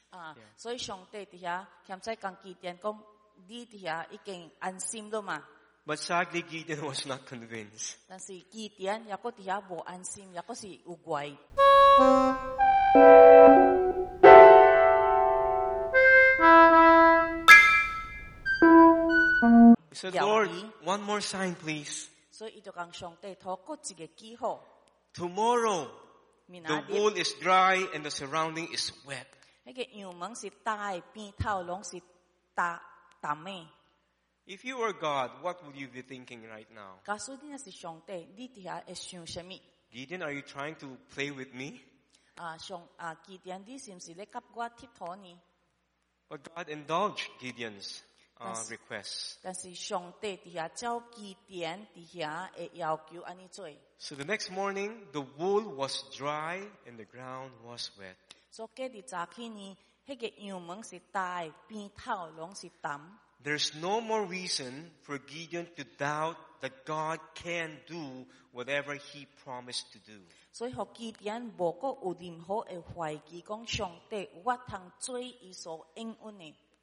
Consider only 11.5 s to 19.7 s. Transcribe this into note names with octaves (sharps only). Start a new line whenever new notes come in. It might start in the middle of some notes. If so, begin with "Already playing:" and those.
C#5
C4
G5
C#4 B4 E5
F#4
F#4 G4 A4 C5 E5 F#5
C5
E4
E4
E6 G#6 C7 D7
G6
E4
F#6
A#3